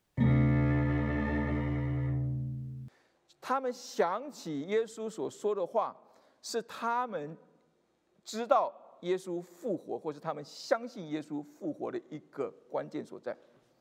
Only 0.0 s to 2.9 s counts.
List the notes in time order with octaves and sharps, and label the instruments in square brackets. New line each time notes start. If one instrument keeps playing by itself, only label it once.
[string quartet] D2 [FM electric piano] C3 A3